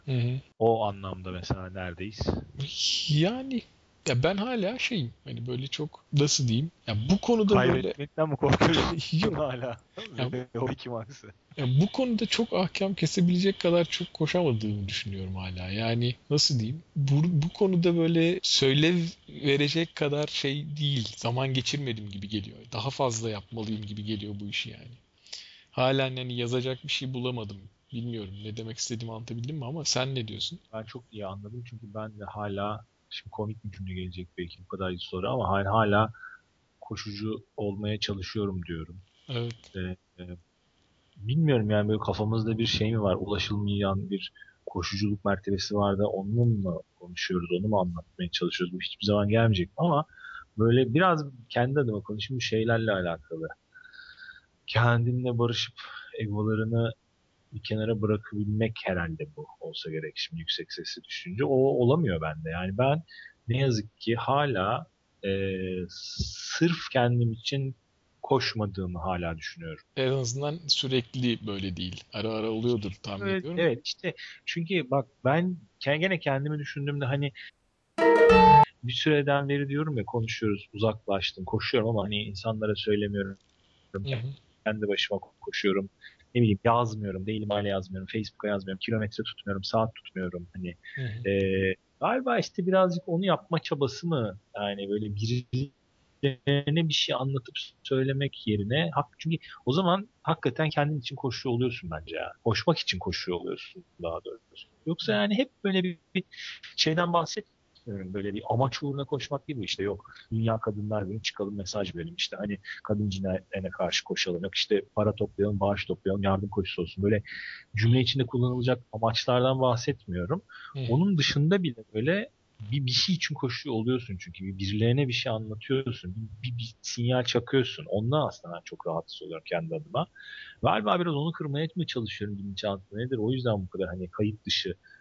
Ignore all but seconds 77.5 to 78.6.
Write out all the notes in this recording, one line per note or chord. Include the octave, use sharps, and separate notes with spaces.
E4 A#4
A#4 D#5
F#3 A4
D3